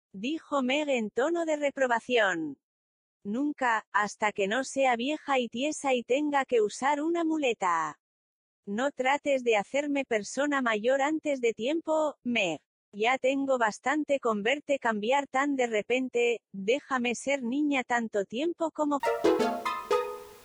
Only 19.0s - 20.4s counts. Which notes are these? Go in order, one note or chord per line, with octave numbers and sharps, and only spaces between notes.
A#4 D5 E5 F5 A#5
E4 F#4 G#4 A4 B4 C5
A3 B3 A4 C#5 D#5 F5
B5 C6 D#6 E6 A6
G#4 A#4 B4 A5 A#5 D#6